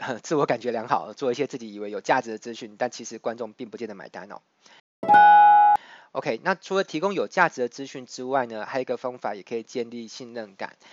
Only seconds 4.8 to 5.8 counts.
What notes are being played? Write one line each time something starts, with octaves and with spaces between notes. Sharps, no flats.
E5
G#5
F#5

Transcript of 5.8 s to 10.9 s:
OK，那除了提供有价值的资讯之外呢，还有一个方法也可以建立信任感，